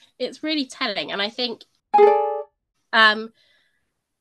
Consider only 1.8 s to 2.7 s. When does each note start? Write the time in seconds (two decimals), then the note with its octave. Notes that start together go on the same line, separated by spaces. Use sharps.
1.94 G#5
1.98 G#4
2.02 A4
2.07 D5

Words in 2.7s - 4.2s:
um